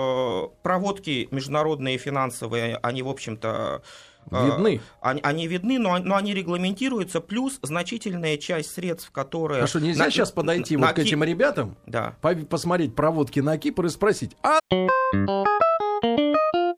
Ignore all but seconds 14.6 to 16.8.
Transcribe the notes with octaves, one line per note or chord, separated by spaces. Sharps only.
F#3
C5
G2
G3
G#4
E5
G#4
A#3
D4
D#5
F4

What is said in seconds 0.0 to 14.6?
проводки международные финансовые, они, в общем-то, Видны. А, они, они видны, но, но они регламентируются, плюс значительная часть средств, которые... А что, нельзя на, сейчас подойти на вот к этим ребятам, да. посмотреть проводки на Кипр и спросить, а